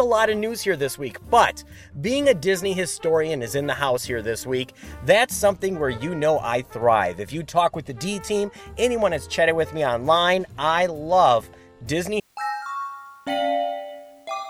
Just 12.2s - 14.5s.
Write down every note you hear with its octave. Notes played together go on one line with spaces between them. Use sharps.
G#5 E6 G6 A#6
C#6 F6
C#4 D5 F5 G5 B6 F#7
E5 G5 D6